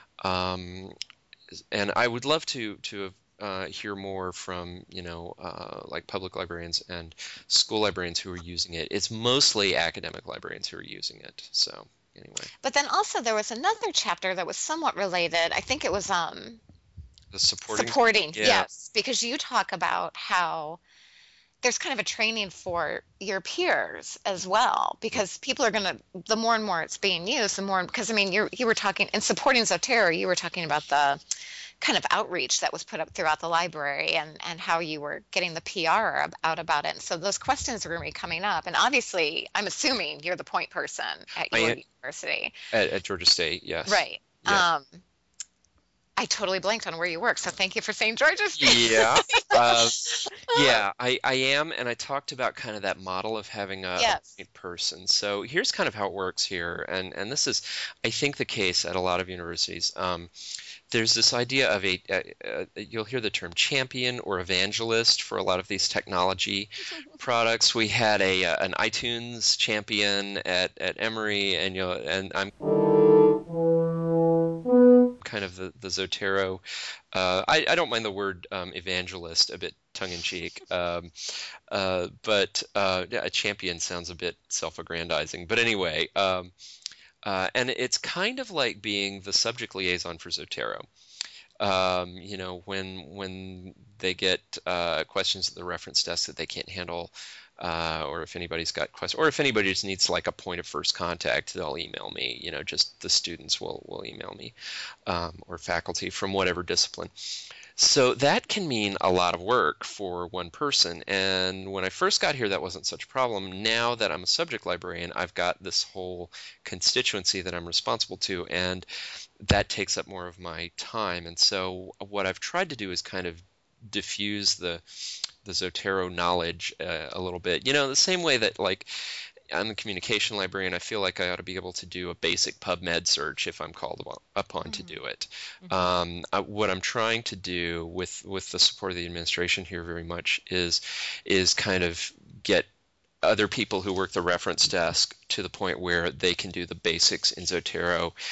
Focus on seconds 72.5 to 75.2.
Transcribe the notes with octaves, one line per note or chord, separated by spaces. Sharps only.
D3 D#3 G3 D#4 E4 A4
E3
B3